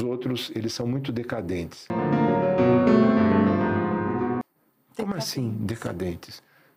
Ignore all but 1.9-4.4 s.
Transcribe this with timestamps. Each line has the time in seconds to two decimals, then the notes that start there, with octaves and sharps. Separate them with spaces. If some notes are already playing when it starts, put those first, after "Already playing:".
Already playing: A2 F3 A#3
1.98 D3
2.12 A#3
2.28 F#3
2.42 F#3
2.58 B2
2.72 B2
2.87 A3
3.02 C4
3.17 G2
3.31 A3
3.46 F3
3.61 G#2
3.76 F3
3.91 G#2
4.06 B2
4.20 B2